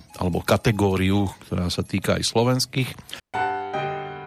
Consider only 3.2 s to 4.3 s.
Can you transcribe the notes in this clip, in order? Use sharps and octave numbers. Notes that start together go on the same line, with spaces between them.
G2 F#5 A5
D3 G3 D#5 G5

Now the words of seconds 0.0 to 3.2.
alebo kategóriu, ktorá sa týka aj slovenských